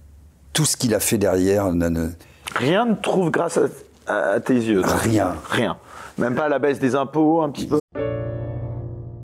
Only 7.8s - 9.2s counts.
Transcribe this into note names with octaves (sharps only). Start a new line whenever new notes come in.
F1 A#1 D4 A4 C#5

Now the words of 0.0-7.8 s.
tout ce qu'il a fait derrière rien ne trouve grâce à, à tes yeux. Rien, rien. Même pas la baisse des impôts, un petit peu.